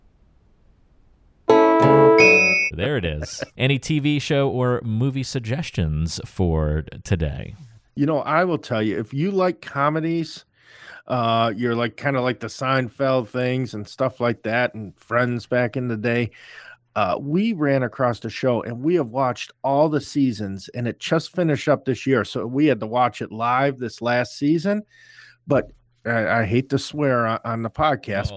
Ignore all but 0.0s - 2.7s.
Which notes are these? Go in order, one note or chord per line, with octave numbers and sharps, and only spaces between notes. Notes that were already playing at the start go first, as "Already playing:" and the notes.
C#4 E4 A4
D2 C#3
G2 F#3 C#7 D#7 E7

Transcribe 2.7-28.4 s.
There it is. Any TV show or movie suggestions for today? You know, I will tell you if you like comedies, uh, you're like kind of like the Seinfeld things and stuff like that, and Friends back in the day. Uh, we ran across the show and we have watched all the seasons, and it just finished up this year. So we had to watch it live this last season. But I, I hate to swear on, on the podcast, Uh-oh.